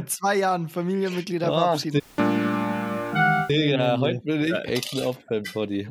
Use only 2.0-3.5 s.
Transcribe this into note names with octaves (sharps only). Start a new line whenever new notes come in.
A#2 G3 A3 D4
D#3 E3 G#3 G4 F5 F#5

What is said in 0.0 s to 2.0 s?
mit zwei Jahren Familienmitglieder Ach, verabschieden.